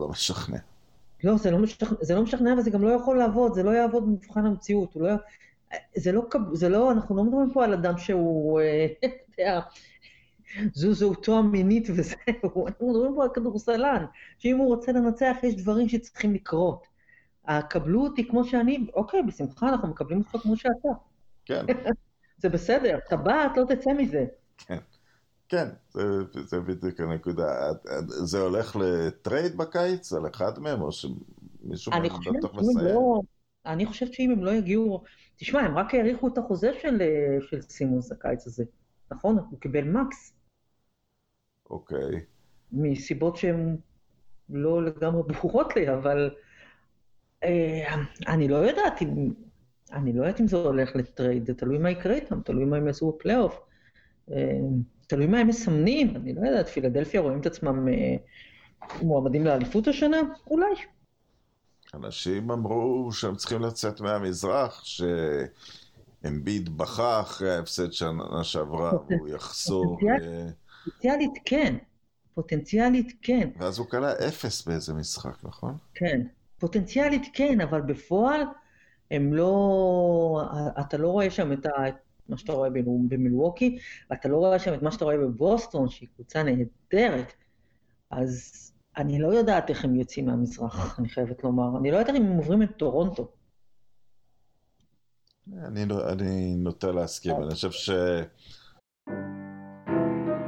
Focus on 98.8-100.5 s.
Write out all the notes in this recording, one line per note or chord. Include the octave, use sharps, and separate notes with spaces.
G2 D3 G3 D4
E2 C3 F3 G#3 E4
D#4